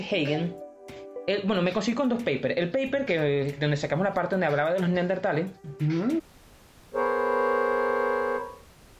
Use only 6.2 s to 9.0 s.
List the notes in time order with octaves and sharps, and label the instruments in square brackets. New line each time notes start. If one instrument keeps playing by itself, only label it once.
[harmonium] B3 G#4 A#4 C5 C#5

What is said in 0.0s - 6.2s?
Hagen. Él- bueno, me conseguí con dos papers. El paper que, donde sacamos la parte donde hablaba de los neandertales,